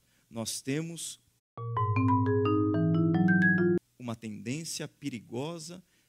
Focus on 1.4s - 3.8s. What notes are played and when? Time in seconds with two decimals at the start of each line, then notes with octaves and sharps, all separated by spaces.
1.58 A#2
1.77 G#2
1.96 C4
2.08 B5
2.26 G#4
2.45 D#4
2.74 E3
2.95 E4
3.15 F#3
3.28 G6
3.42 G#6
3.58 F4